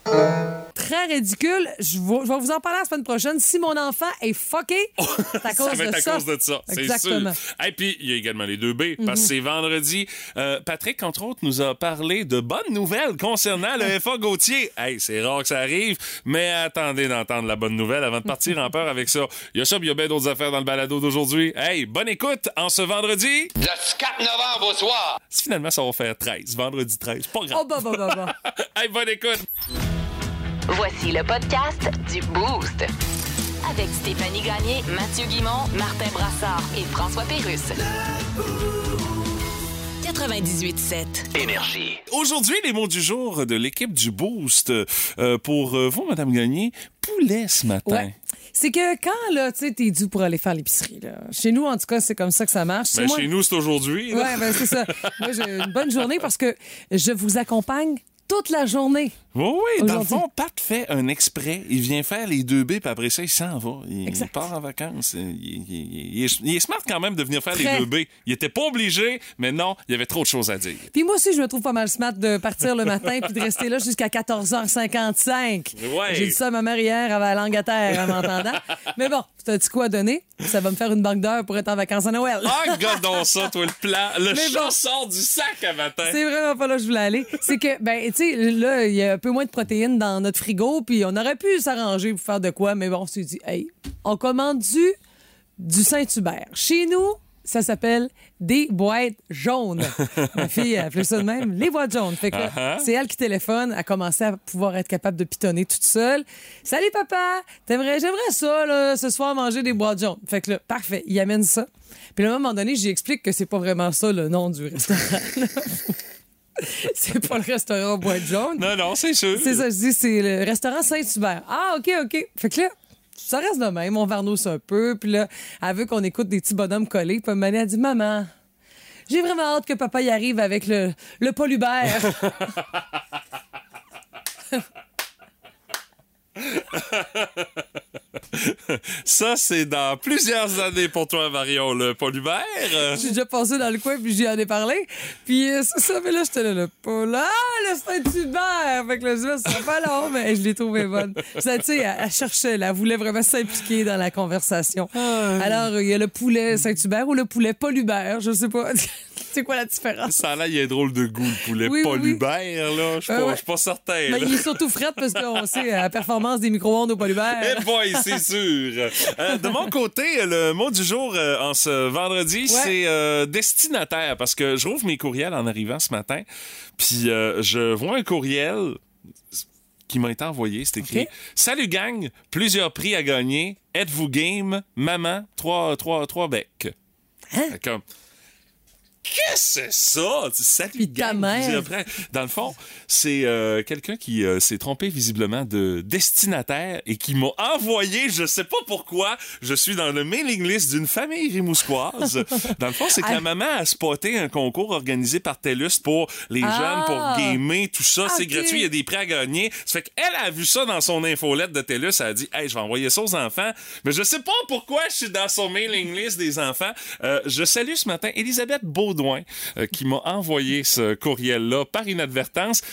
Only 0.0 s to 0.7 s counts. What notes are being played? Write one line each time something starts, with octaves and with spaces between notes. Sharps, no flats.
A3
D#3
E3